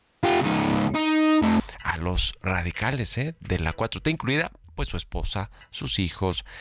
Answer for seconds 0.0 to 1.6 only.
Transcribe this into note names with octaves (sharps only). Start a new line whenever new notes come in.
F4 G4
C#2 D#4
D#4
F2 A3